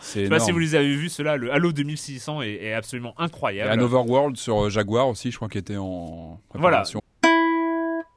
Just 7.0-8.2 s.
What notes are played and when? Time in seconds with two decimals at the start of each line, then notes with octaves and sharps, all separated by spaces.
7.23 E4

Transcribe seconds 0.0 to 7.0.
C'est Je sais pas si vous les avez vus, cela, le Halo 2600 est, est absolument incroyable. un Overworld sur euh, Jaguar aussi, je crois, qui était en préparation.